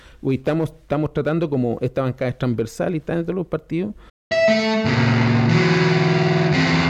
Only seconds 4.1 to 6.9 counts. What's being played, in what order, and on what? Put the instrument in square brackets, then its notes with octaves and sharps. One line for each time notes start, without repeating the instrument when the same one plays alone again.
[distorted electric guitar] E5
A3
A#2 C#3
E3 F#3
E2 C4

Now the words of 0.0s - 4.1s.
Hoy estamos, estamos tratando, como esta bancada es transversal y está entre los partidos,